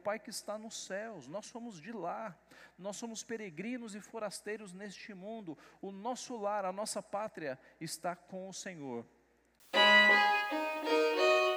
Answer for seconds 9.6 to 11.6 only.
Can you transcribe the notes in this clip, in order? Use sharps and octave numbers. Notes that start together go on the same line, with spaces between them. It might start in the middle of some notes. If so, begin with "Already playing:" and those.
G#3 B5
G#4
D#4
D#4 A#4
F#4 D#5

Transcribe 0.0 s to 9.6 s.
Pai que está nos céus, nós somos de lá, nós somos peregrinos e forasteiros neste mundo, o nosso lar, a nossa pátria está com o Senhor